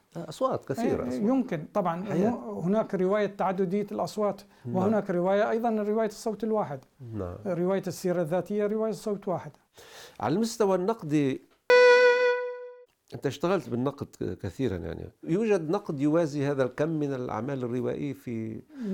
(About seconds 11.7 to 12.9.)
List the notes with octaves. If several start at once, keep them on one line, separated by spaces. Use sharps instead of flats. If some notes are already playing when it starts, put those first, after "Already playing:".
Already playing: B4